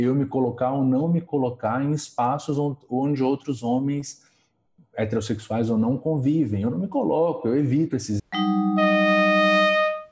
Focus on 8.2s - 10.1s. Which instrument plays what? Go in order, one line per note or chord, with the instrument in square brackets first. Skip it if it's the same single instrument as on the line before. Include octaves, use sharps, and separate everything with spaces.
[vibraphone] F#3 G3 D#4
[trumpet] D#5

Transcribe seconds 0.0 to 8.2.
eu me colocar ou não me colocar em espaços onde outros homens heterossexuais ou não convivem. Eu não me coloco, eu evito esses